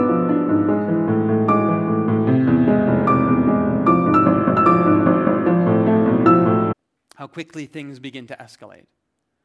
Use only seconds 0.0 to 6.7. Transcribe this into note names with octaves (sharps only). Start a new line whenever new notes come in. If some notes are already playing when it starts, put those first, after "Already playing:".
Already playing: G#2 B3 D4 D6 E6
F3
D4
G#2
G#3
E3
A2
A2
G#3 D6
E3
A2
A2
C3
E2
G#3
F1
C3 D6
E2
G#3
F1
F3 D6
G#2
E6
G#1
G#1
E6
F3 D6
G#2
G#1
G#1
F3
A2
A3
B1
F3 E6
A2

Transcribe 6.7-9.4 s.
how quickly things begin to escalate.